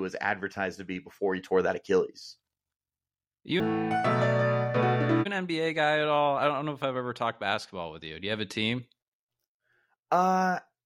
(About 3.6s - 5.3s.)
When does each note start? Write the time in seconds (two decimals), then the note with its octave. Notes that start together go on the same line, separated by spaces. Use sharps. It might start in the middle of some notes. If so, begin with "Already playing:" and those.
Already playing: A2 E3 A3 F#5
3.91 F#5
4.04 B2 F#3 A3 E5
4.21 D5
4.39 D5
4.74 B2 A3 B4
4.83 F#4
5.00 D4
5.09 E4